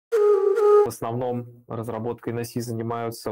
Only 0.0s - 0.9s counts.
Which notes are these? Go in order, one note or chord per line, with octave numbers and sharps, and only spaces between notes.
A#4
G#4
G4
A#4
G#4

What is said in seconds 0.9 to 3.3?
основном разработкой C занимаются